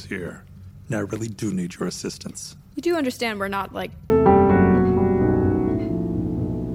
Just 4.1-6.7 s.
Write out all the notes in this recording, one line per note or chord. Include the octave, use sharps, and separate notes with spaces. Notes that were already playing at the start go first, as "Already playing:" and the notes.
Already playing: E2 C3 A3 A4
F#1 G3 G4
F#1 F#3 F#4
B2
G3
B1
B1
A2
F3
B1
B1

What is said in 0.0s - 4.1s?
here. Now I really do need your assistance. You do understand we're not like